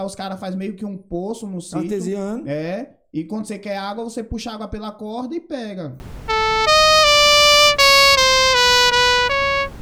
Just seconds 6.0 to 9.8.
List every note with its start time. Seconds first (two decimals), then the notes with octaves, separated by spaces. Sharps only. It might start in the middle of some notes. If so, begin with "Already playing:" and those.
6.29 A4
6.67 D#5
7.04 D5
7.79 C#5
8.17 C5
8.54 B4
8.92 B4
9.29 C#5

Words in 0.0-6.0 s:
Os caras fazem meio que um poço no sítio. Artesiano. É. E quando você quer água, você puxa água pela corda e pega.